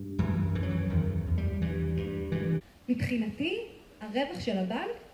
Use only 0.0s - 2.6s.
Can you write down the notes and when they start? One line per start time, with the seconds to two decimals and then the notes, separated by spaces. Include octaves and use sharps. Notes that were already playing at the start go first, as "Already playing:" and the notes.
Already playing: G2
0.18 F#2 E3
0.55 F#2 E3
0.63 F#3
0.70 E3
0.90 E2 D#3
1.26 E2
1.38 G3
1.62 G2 E3
1.97 G2
2.32 G2 E3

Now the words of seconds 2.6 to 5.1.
מבחינתי, הרווח של הבנק